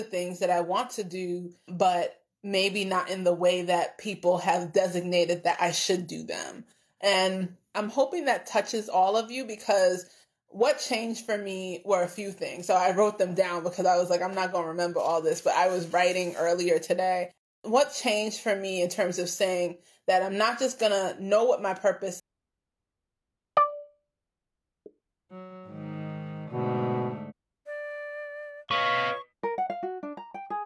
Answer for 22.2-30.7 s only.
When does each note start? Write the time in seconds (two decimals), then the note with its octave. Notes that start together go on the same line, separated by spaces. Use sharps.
23.57 D5
25.31 F#3
25.67 G#2 D#3
26.51 G#2 B2 D3 A3
27.66 D5
28.71 B4 C#5 D#5 F5 C#6
29.43 A#4
29.58 F#5
29.70 F5
29.83 F#4
30.03 D4
30.17 A#5
30.34 G5
30.50 G#4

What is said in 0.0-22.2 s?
things that I want to do, but maybe not in the way that people have designated that I should do them. And I'm hoping that touches all of you because what changed for me were a few things. So I wrote them down because I was like, I'm not going to remember all this, but I was writing earlier today. What changed for me in terms of saying that I'm not just going to know what my purpose